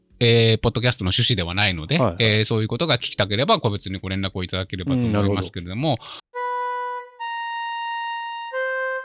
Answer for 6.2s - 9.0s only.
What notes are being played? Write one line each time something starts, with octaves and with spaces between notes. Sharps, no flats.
B4
A#5
C5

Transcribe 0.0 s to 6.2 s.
えーポッドキャストの趣旨ではないので、はいえーそういうことが聞きたければ、個別にご連絡をいただければと思いますけれども、